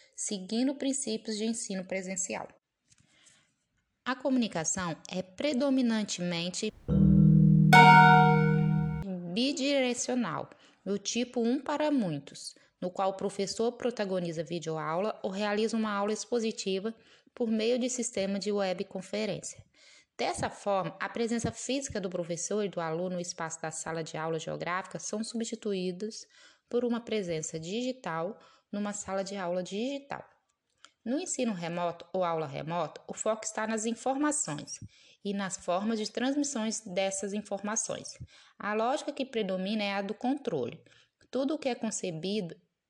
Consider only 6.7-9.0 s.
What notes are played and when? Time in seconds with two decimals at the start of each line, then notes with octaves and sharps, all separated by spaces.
6.89 C#2 D#3 G3
7.73 A#4 F#5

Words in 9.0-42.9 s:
bidirecional, do tipo um para muitos, no qual o professor protagoniza videoaula ou realiza uma aula expositiva por meio de sistema de webconferência. Dessa forma, a presença física do professor e do aluno no espaço da sala de aula geográfica são substituídos por uma presença digital numa sala de aula digital. No ensino remoto ou aula remota, o foco está nas informações e nas formas de transmissões dessas informações. A lógica que predomina é a do controle. Tudo o que é concebido